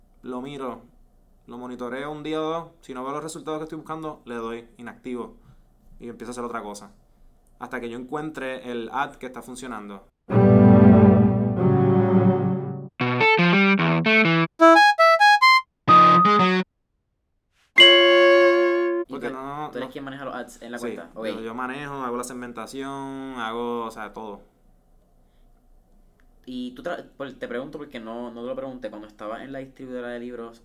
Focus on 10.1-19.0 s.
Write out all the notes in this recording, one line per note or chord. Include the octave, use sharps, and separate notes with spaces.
B1 G2 A#2 G3 A3 B3
A2 C#3 F#3 G3
B2
A4
F3
G3
E2
A3
E3
E4
G#5
E5
G#5
C6
F3 D#4 D#6
G#3
F#3
F4 C#5 C7 F#7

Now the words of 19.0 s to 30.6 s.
¿Y Porque tú, no, tú eres no- quien maneja los ads en la Sí, cuenta? Ok. yo, yo manejo, hago la segmentación, hago, o sea, todo. Y tú tra- te pregunto porque no, no te lo pregunté, cuando estaba en la distribuidora de libros